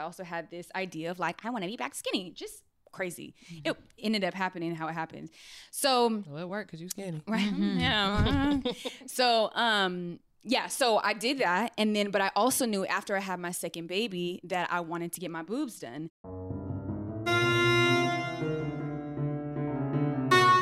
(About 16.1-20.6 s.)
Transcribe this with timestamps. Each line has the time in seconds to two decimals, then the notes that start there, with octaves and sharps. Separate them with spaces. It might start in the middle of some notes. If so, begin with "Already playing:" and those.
16.24 F#2
16.50 G2
16.70 G2
16.88 G#2
17.07 A2
17.27 A#2 F4
17.41 B2
17.45 A#2
17.64 B2
17.83 C3
18.03 E3
18.22 E3
18.41 D#3
18.60 D3
18.80 D3
19.17 D3
19.56 D3
19.67 C3
19.75 C#3
19.93 D3
20.12 C3
20.31 A#2 F#4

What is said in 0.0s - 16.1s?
also had this idea of like, I want to be back skinny. Just crazy. Mm-hmm. It ended up happening how it happened. So well, it worked because you skinny. Right. Mm-hmm. Yeah. so, um, yeah, so I did that. And then, but I also knew after I had my second baby that I wanted to get my boobs done.